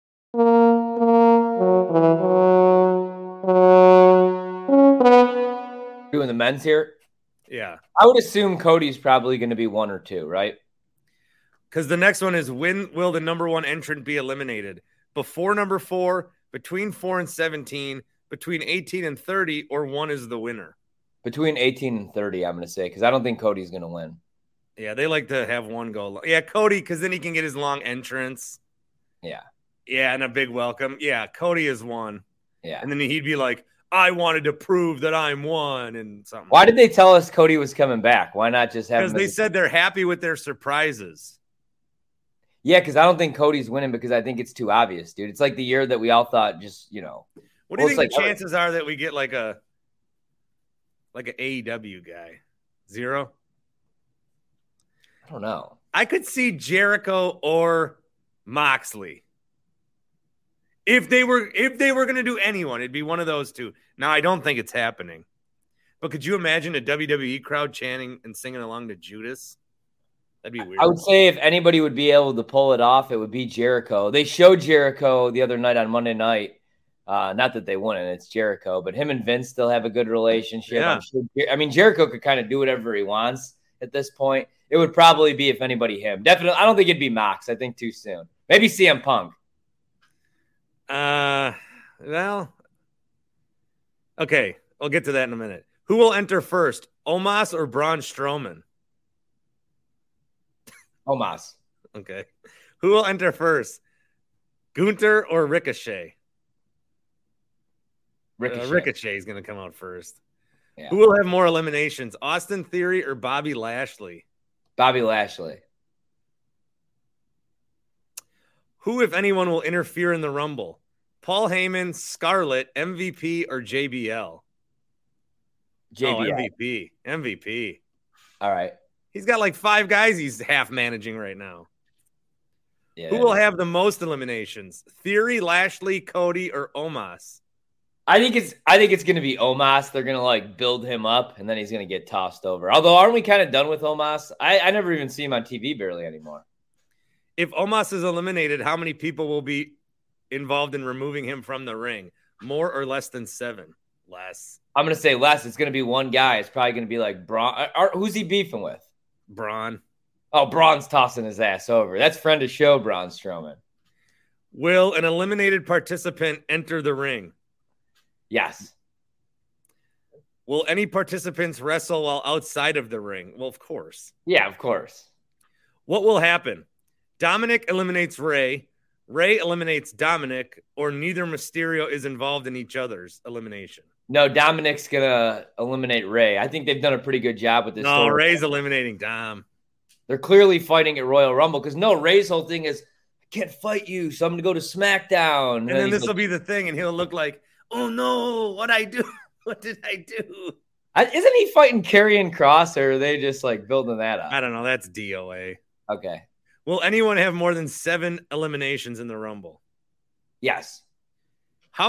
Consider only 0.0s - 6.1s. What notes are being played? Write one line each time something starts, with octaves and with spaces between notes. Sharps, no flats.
A#3
A#3
F#3
E3
F#3
F#3
C#4
B3